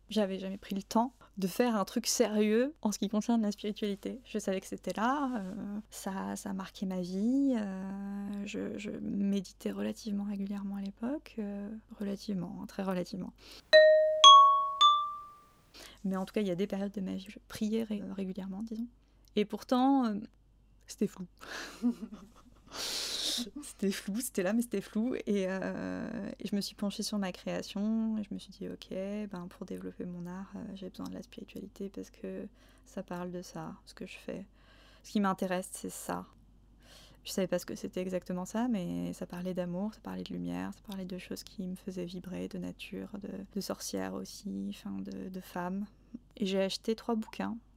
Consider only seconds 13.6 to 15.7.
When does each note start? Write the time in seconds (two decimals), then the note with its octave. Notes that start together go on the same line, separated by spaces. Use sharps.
13.73 D#5
14.24 C#6
14.81 D6